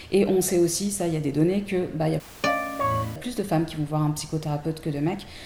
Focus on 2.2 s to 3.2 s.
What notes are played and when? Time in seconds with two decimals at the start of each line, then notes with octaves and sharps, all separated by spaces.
2.44 C#4 D5 D#5 F5
2.79 E2 A2 C#5 B5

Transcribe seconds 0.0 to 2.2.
Et on sait aussi, ça, il y a des données, que bah, il y a